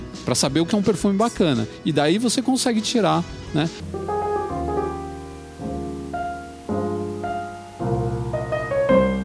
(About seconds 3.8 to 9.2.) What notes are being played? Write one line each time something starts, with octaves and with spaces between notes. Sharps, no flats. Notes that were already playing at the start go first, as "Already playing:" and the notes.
Already playing: F2 D#3 G3
G4
G#4
G#4
G4
D#2 C#3 F3 F4
G#4
G4
D#2 C#3 F3 G#3
F5
G2 F3 G#3
F5
C2 A#2 F3
D#5
D#5
C#5
C2 C3 G3 C5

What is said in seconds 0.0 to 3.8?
para saber o que é um perfume bacana. E daí você consegue tirar, né?